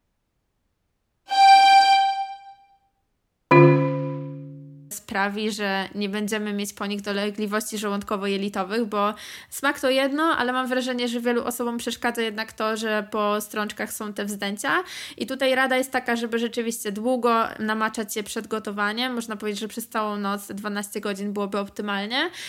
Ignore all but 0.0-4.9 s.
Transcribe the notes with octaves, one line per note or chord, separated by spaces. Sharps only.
G5
D3 C#4 F4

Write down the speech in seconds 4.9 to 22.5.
sprawi, że nie będziemy mieć po nich dolegliwości żołądkowo-jelitowych, bo smak to jedno, ale mam wrażenie, że wielu osobom przeszkadza jednak to, że po strączkach są te wzdęcia i tutaj rada jest taka, żeby rzeczywiście długo namaczać je przed gotowaniem, można powiedzieć, że przez całą noc 12 godzin byłoby optymalnie,